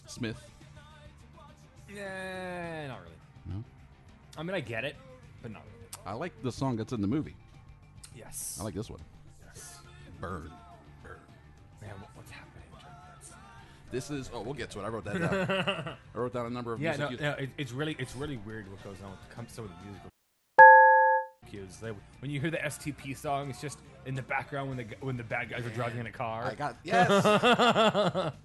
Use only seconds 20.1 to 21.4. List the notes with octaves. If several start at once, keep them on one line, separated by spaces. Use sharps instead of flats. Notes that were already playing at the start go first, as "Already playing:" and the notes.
C5 A5 G#6